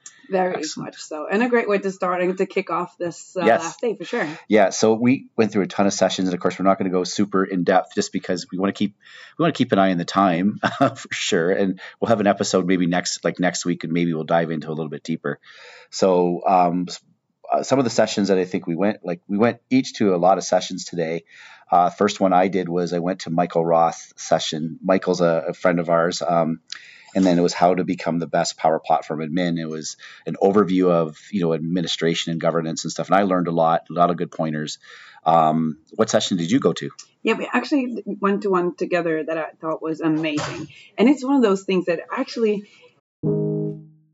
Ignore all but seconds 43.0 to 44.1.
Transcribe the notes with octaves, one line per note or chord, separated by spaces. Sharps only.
D#3 G#3 D#4